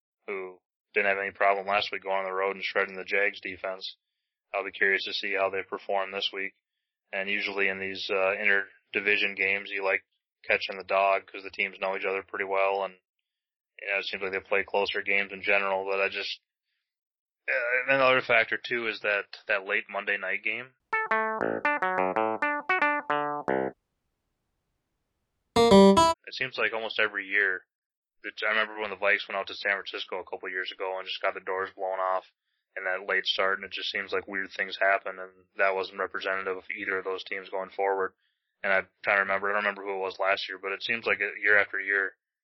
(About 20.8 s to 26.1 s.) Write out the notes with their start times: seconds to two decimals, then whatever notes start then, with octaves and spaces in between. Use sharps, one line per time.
20.93 A4
21.11 A3
21.41 A1
21.65 D4
21.82 F#3
21.98 F#2
22.16 A2
22.42 D4
22.69 F#4
22.82 D4
23.10 D3
23.48 C2
25.56 A#3
25.71 G3
25.97 E4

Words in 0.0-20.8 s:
who didn't have any problem last week going on the road and shredding the Jags defense, I'll be curious to see how they perform this week. And usually in these uh, inter-division games, you like catching the dog because the teams know each other pretty well and you know, it seems like they play closer games in general, but I just, uh, and another factor too is that, that late Monday night game.